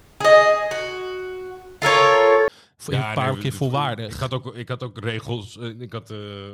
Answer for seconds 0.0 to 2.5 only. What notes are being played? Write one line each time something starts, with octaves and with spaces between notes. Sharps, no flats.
G#4 D#5
F#4
F4 A4 A#4 C#5